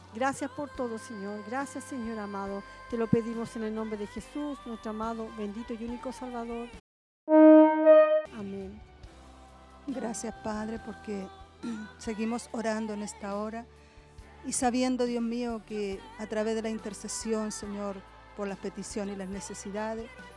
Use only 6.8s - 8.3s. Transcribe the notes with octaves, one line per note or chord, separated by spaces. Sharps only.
D#4
D#5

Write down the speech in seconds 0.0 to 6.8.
Gracias por todo, Señor. Gracias, Señor amado. Te lo pedimos en el nombre de Jesús, nuestro amado, bendito y único Salvador.